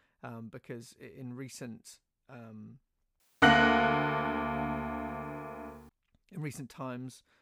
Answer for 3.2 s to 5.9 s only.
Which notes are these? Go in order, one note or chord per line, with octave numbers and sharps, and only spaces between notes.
D2 A#3 F#5 F#6 A#6 F#7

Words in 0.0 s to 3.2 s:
Um, because in recent, um,